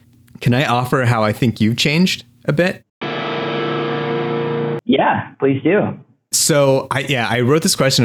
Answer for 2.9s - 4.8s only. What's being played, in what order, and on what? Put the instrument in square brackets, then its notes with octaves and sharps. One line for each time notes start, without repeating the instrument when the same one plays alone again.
[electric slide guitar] A#2 D3 E4